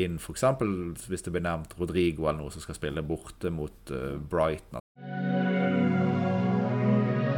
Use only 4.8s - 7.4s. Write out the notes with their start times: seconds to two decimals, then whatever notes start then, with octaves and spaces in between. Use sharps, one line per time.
4.95 C#3 F#3 B3 F#5
5.26 F5
5.59 G#2 F#3 B3 F5
5.92 C#5
6.23 B2 G#3 B3
6.56 D#5
6.88 C#3 F#3 A#3 C#4 D#5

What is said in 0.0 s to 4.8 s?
inn f.eks. hvis det blir nevnt Rodrigo eller noe som skal spille borte mot uh, Brighton.